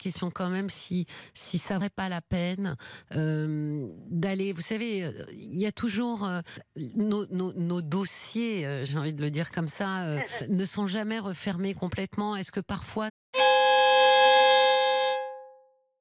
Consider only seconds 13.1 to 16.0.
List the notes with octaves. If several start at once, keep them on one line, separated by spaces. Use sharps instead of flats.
C5 G#5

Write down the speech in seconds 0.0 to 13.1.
question quand même si si ça vaut pas la peine euh, d'aller. Vous savez, il y a toujours euh, nos, nos, nos dossiers, euh, j'ai envie de le dire comme ça, euh, ne sont jamais refermés complètement. Est-ce que parfois